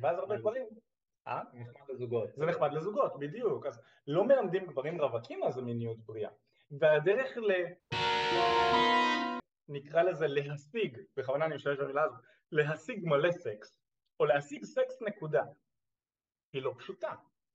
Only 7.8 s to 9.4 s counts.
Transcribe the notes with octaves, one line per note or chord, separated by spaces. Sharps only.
D4 F#4 A#4
F4 C#5
B3 D#4 F4 B5